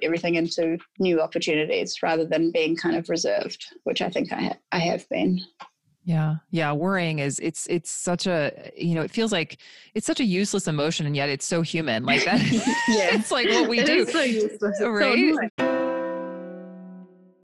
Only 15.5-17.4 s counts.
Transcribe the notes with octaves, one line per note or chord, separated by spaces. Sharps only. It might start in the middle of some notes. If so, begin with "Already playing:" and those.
F#3 C4 E4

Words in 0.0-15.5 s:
everything into new opportunities rather than being kind of reserved, which I think I ha- I have been. Yeah. Yeah. Worrying is it's it's such a you know, it feels like it's such a useless emotion and yet it's so human. Like that yeah. it's like what we it do. so useless. right?